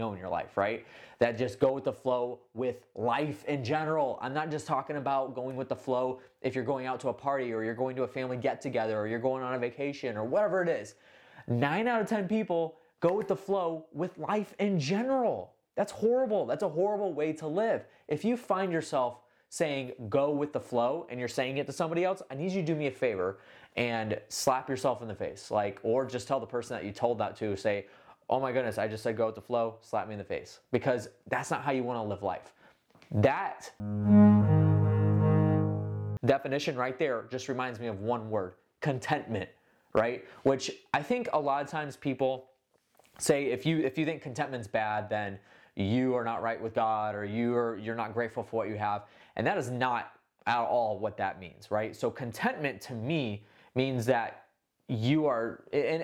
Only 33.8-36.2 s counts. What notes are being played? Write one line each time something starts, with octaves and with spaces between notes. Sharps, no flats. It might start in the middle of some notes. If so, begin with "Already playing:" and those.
Already playing: G#2
G#3
D#3
D#3
D#3